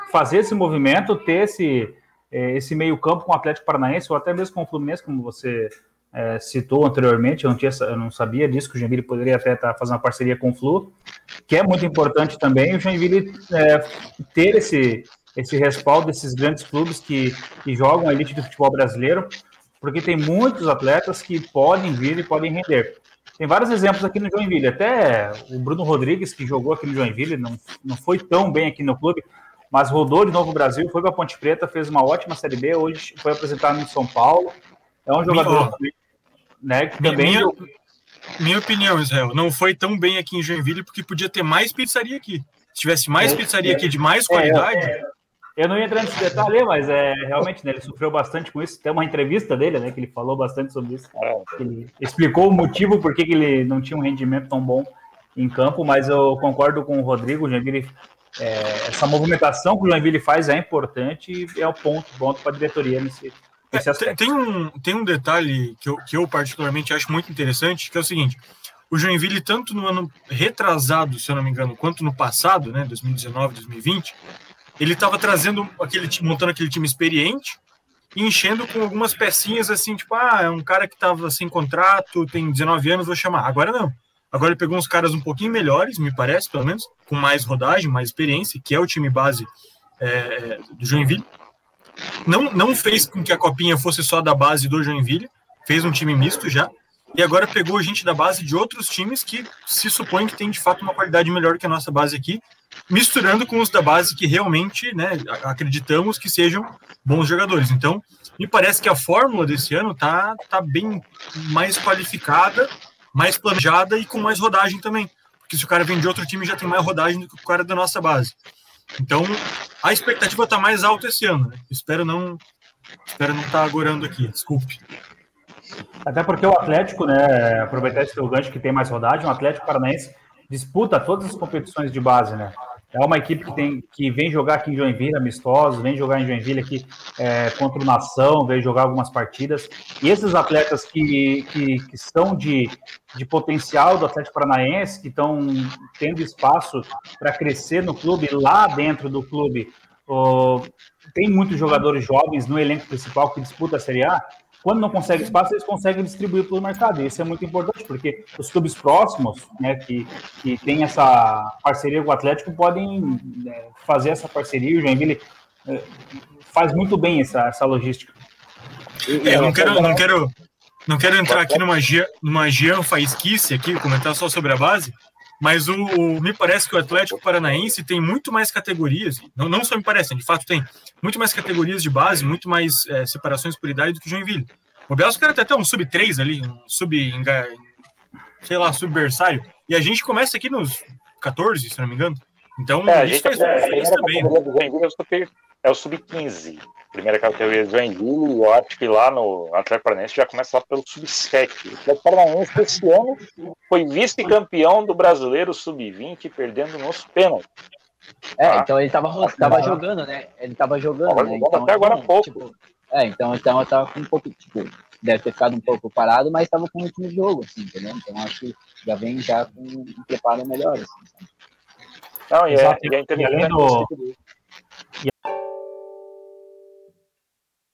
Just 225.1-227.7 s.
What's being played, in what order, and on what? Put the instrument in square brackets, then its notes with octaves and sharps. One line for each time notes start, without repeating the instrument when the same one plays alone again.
[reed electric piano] G4 A4 D5 [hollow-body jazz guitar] C#5 G5 A5